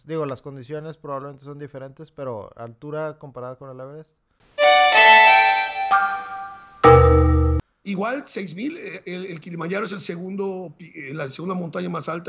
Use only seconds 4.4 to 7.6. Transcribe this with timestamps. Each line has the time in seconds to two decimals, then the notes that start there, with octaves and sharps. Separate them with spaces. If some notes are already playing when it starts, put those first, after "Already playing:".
4.58 D5 F#5
4.94 A4 E5
5.27 G5
5.91 G5 D6 F6 G6
6.84 D#2 B2 A#4 D6 E6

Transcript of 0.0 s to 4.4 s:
Digo, las condiciones probablemente son diferentes, pero altura comparada con el Everest.